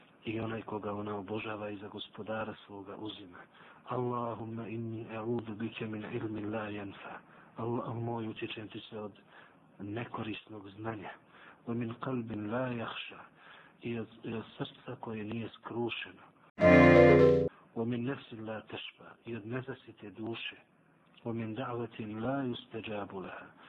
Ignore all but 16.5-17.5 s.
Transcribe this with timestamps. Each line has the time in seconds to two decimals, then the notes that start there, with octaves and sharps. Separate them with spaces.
16.60 F2 D3 F3 C4 F4 D#5
16.72 D5
16.83 C5
16.95 B4 D5
17.09 G#4
17.19 G4 B4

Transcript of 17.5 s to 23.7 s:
Wa min nefsi la tashba. i od nezasite duše. Wa min da'vatin la yustajabu laha